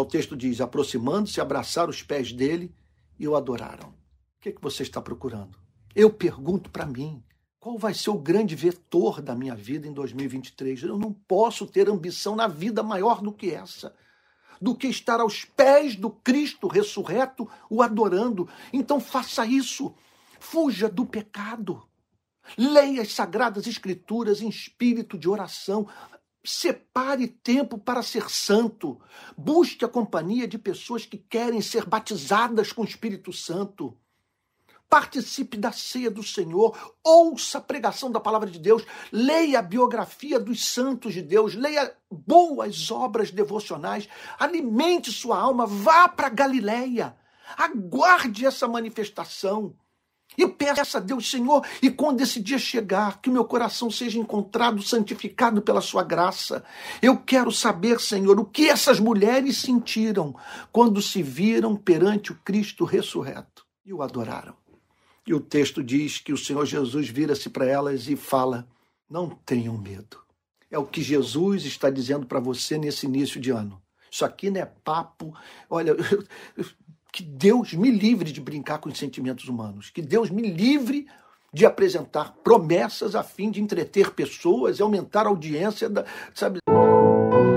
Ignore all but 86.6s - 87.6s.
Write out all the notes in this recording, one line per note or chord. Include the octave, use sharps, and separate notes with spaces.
A2 E3 A4
B4
A4
B4
A2 E3
B2 F#3 B4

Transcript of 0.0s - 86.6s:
texto diz: aproximando-se, abraçaram os pés dele e o adoraram. O que, é que você está procurando? Eu pergunto para mim: qual vai ser o grande vetor da minha vida em 2023? Eu não posso ter ambição na vida maior do que essa, do que estar aos pés do Cristo ressurreto, o adorando. Então faça isso. Fuja do pecado. Leia as sagradas escrituras em espírito de oração. Separe tempo para ser santo. Busque a companhia de pessoas que querem ser batizadas com o Espírito Santo. Participe da ceia do Senhor, ouça a pregação da palavra de Deus, leia a biografia dos santos de Deus, leia boas obras devocionais, alimente sua alma, vá para Galiléia, aguarde essa manifestação. E peça a Deus, Senhor, e quando esse dia chegar, que o meu coração seja encontrado santificado pela sua graça. Eu quero saber, Senhor, o que essas mulheres sentiram quando se viram perante o Cristo ressurreto e o adoraram. E o texto diz que o Senhor Jesus vira-se para elas e fala: Não tenham medo. É o que Jesus está dizendo para você nesse início de ano. Isso aqui não é papo. Olha, que Deus me livre de brincar com os sentimentos humanos, que Deus me livre de apresentar promessas a fim de entreter pessoas e aumentar a audiência da, sabe,